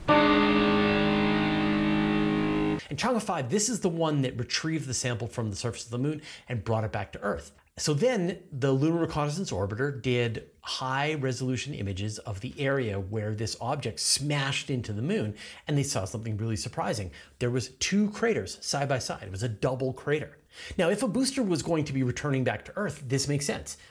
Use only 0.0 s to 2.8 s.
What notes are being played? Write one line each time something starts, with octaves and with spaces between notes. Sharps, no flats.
D#3 G#3 D4 D6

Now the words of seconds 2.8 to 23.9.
And Chang'e 5, this is the one that retrieved the sample from the surface of the moon and brought it back to Earth. So then the Lunar Reconnaissance Orbiter did high resolution images of the area where this object smashed into the moon and they saw something really surprising. There was two craters side by side. It was a double crater. Now, if a booster was going to be returning back to Earth, this makes sense.